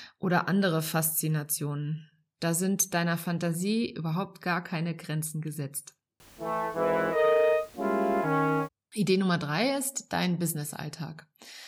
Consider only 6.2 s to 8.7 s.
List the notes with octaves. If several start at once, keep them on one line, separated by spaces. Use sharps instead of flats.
E3 A3
G#1 G#2 E3
A4 A#4 D#5
G3 G#3 A#3 C#4 E4 F4
D#3 C#4